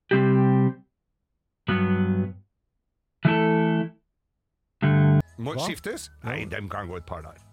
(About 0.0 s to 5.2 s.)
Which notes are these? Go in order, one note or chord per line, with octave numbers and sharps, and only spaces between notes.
C3 G3 C4 G4
G2 F#3 B3
E3 A3 E4 A4
G2 D3 A3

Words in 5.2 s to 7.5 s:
Må Hva? skiftes? Nei, dem kan gå et par dager.